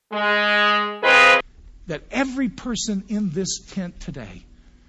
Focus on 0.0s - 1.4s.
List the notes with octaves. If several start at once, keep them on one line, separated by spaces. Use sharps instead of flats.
G#3
C#3 F3 C4 G#4 B4 D#5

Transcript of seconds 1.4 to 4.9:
that every person in this tent today,